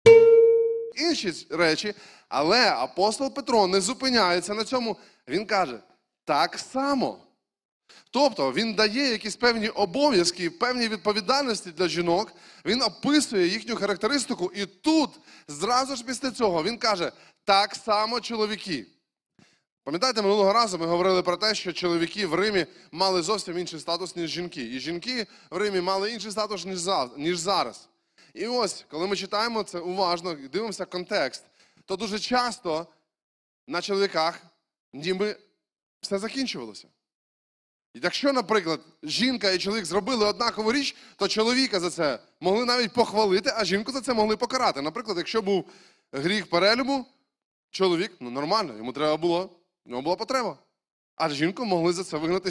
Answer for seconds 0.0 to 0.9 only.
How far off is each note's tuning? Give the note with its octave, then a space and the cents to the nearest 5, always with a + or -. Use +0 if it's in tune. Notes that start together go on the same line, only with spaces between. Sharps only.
A#4 -30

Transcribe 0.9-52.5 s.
інші речі. Але апостол Петро не зупиняється на цьому. Він каже: так само. Тобто він дає якісь певні обов'язки, певні відповідальності для жінок, він описує їхню характеристику, і тут, зразу ж після цього, він каже: так само чоловіки. Пам'ятаєте, минулого разу ми говорили про те, що чоловіки в Римі мали зовсім інший статус, ніж жінки. І жінки в Римі мали інший статус, ніж зараз. І ось, коли ми читаємо це уважно, дивимося контекст, то дуже часто на чоловіках ніби все закінчувалося. І якщо, наприклад, жінка і чоловік зробили однакову річ, то чоловіка за це могли навіть похвалити, а жінку за це могли покарати. Наприклад, якщо був гріх перелюбу, чоловік, ну нормально, йому треба було, в нього була потреба. А жінку могли за це вигнати